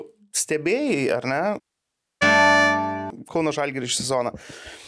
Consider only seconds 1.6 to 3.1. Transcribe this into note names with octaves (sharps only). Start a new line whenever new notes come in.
G2 A3 D5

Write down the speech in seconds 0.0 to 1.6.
stebėjai, ar ne,